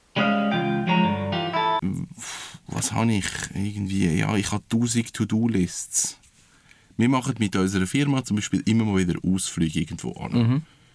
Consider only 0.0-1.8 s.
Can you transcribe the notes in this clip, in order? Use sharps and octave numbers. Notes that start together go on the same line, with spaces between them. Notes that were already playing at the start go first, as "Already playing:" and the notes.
G3 G#3 C#4 C#5 D#5 F5
C#2 A#2 E3 F4 G5
F3 F#3 G#3 C#5 A#5
G2 D3
E3 F4 G4
E4 A4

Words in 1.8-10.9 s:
was habe ich irgendwie? Ja, ich habe tausend To-Do-Lists. Wir machen mit unserer Firma zum Beispiel immer mal wieder Ausflüge irgendwo an.